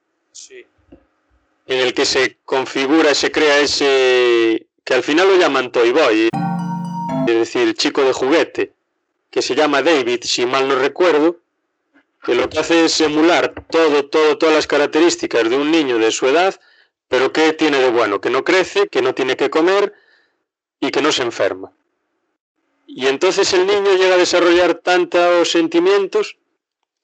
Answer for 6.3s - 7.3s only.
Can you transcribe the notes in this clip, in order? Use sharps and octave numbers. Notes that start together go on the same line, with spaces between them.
D3 F3 A3 D4 G5
A#5
A#5
D#3 G#3 C4 E5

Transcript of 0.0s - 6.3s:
Sí en el que se configura, se crea ese que al final lo llaman Toy Boy,